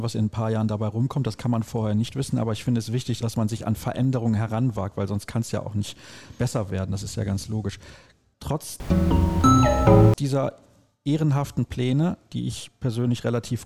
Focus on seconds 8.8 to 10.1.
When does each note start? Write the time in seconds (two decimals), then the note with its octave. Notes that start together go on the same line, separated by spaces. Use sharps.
8.90 E2 F#3
9.10 B1 F2 A#5
9.44 G2 B2 C4 E6
9.63 C2 D5 D#5 G#5
9.87 A1 A2 F#3 G#4 G5